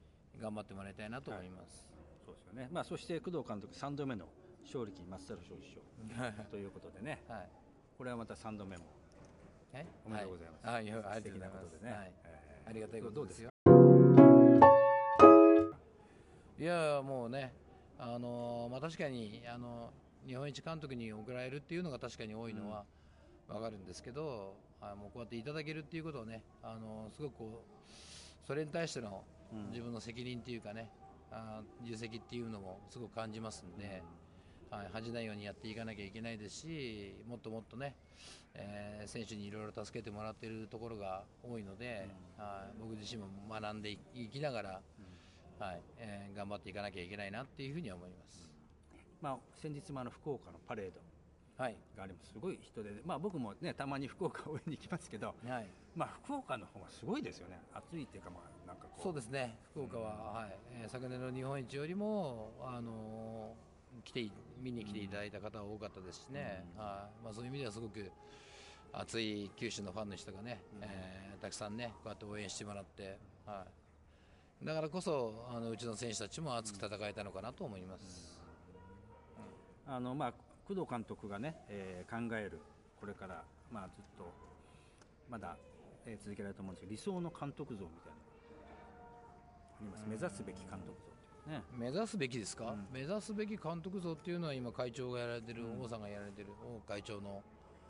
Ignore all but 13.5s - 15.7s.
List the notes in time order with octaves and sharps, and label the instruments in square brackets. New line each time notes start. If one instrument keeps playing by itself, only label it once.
[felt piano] C#3 F3 F#3 B3 F4 G4
B2 C#4 E4
C#5 A5 C#6
E4 G#4 C#5 D#6